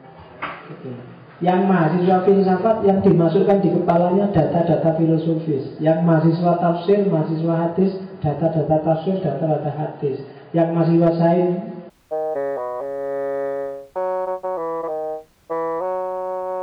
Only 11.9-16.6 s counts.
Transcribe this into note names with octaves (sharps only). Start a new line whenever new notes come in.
D#3
C#3
B2
C#3
F#3
F#3
F#3
E3
E3
D#3
E3
F#3